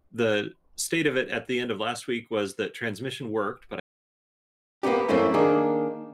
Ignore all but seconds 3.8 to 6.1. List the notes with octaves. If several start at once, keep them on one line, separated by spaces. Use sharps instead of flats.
A#3 B3 C#4 D#4 G4
F#2 A3 A#3 C4 C#4 E4
D#3 A#3 D4 G#4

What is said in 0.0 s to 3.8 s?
the state of it at the end of last week was that transmission worked, but